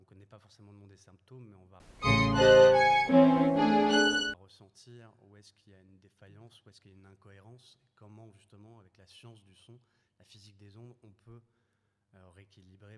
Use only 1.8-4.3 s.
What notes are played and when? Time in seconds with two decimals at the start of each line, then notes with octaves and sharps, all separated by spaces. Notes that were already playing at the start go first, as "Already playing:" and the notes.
2.02 A1 C#3 C6 D#6 C#7
2.35 G4 C5 D#5 A5 F#6
2.74 G#5 G#6 C#7
3.09 E3 C4 C#4
3.56 A3 D4 G#4
3.92 F#6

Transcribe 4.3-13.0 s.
ressentir où est-ce qu'il y a une défaillance, où est-ce qu'il y a une incohérence, et comment justement, avec la science du son, la physique des ondes, on peut euh, rééquilibrer